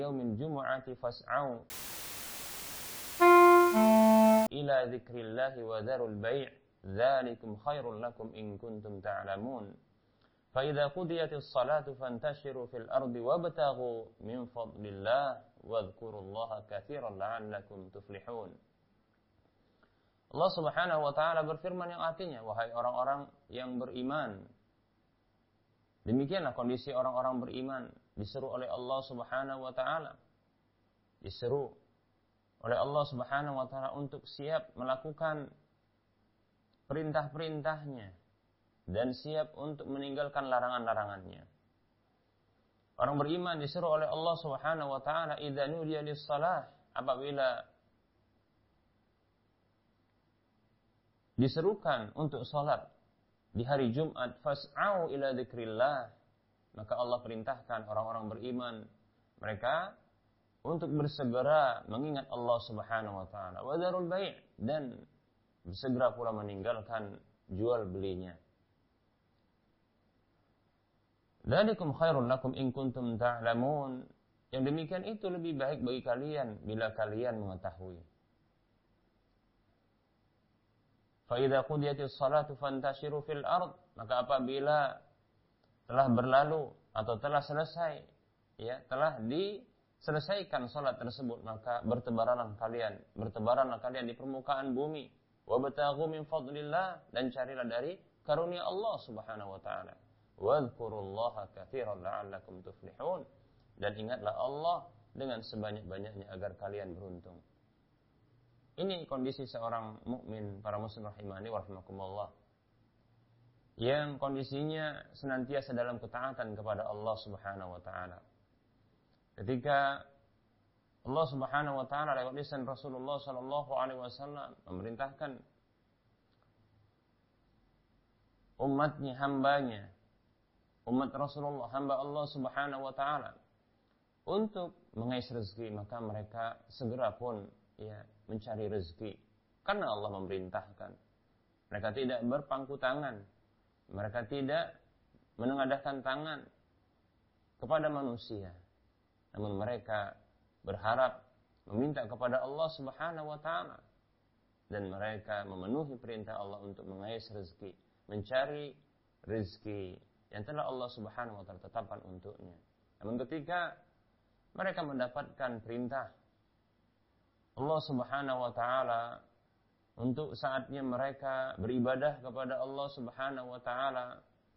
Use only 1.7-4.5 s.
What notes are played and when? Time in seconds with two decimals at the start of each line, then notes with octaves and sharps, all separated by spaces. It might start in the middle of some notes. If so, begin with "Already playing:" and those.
3.21 F4
3.74 A3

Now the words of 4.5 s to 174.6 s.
ila dzikrillahi wa dzarul bai' dzalikum khairul lakum in kuntum ta'lamun فإذا قضيت الصلاة فانتشروا في الأرض وابتغوا من فضل الله واذكروا الله كثيرا لعلكم تفلحون Allah Subhanahu wa taala berfirman yang artinya wahai orang-orang yang beriman Demikianlah kondisi orang-orang beriman diseru oleh Allah Subhanahu wa taala diseru oleh Allah Subhanahu wa taala untuk siap melakukan perintah-perintahnya dan siap untuk meninggalkan larangan-larangannya. Orang beriman disuruh oleh Allah Subhanahu wa taala idza nudiya lis-salah apabila diserukan untuk salat di hari Jumat fas'au ila dzikrillah maka Allah perintahkan orang-orang beriman mereka untuk bersegera mengingat Allah Subhanahu wa taala wa darul bai' dan bersegera pula meninggalkan jual belinya Dalikum khairun lakum in kuntum ta'lamun. Yang demikian itu lebih baik bagi kalian bila kalian mengetahui. Fa idza qudiyatis salatu fantashiru fil ard, maka apabila telah berlalu atau telah selesai ya, telah diselesaikan salat tersebut, maka bertebaranlah kalian, bertebaranlah kalian di permukaan bumi, wa bataghu min fadlillah dan carilah dari karunia Allah Subhanahu wa taala. Wadhkurullaha la'allakum tuflihun. Dan ingatlah Allah dengan sebanyak-banyaknya agar kalian beruntung. Ini kondisi seorang mukmin para muslim rahimani warahmatullah yang kondisinya senantiasa dalam ketaatan kepada Allah Subhanahu wa taala. Ketika Allah Subhanahu wa taala lewat lisan Rasulullah sallallahu alaihi wasallam memerintahkan umatnya hambanya umat Rasulullah, hamba Allah Subhanahu wa taala untuk mengais rezeki, maka mereka segera pun ya mencari rezeki karena Allah memerintahkan. Mereka tidak berpangku tangan. Mereka tidak menengadahkan tangan kepada manusia. Namun mereka berharap meminta kepada Allah Subhanahu wa taala dan mereka memenuhi perintah Allah untuk mengais rezeki, mencari rezeki yang telah Allah Subhanahu wa taala tetapkan untuknya. Namun ketika mereka mendapatkan perintah Allah Subhanahu wa taala untuk saatnya mereka beribadah kepada Allah Subhanahu wa taala